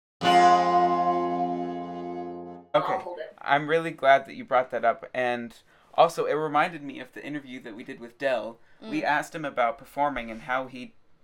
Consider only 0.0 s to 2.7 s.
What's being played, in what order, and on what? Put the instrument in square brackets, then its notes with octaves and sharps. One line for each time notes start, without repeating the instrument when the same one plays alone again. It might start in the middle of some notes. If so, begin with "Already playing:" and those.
[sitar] F2 G#3 F4